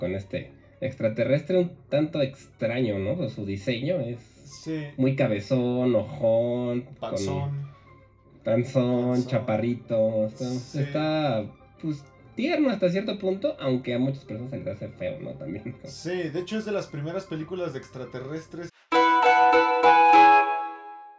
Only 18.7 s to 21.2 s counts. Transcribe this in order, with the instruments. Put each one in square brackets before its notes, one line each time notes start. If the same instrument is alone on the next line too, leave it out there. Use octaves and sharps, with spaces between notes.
[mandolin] E4 B4 F#5 [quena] B5
[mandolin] E4 B4 F#5 [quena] A5
[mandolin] E4 B4 F#5
[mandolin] E4 B4 F#5 [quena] G#5
[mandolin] E4 G#4 C#5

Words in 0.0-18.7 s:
con este extraterrestre un tanto extraño, ¿no? Su diseño es Sí. muy cabezón, ojón, con Panzón. panzón, chaparrito, está, Sí. está, pues tierno hasta cierto punto, aunque a muchas personas se les hace feo, ¿no? También. Sí, de hecho es de las primeras películas de extraterrestres,